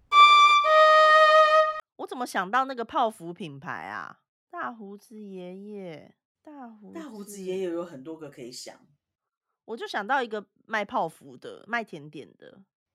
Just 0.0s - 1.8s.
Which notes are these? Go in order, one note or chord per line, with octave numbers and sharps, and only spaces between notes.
D6
D#5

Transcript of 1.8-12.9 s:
我怎么想到那个泡芙品牌啊？大胡子爷爷，大胡大胡子爷爷有很多个可以想。我就想到一个卖泡芙的，卖甜点的。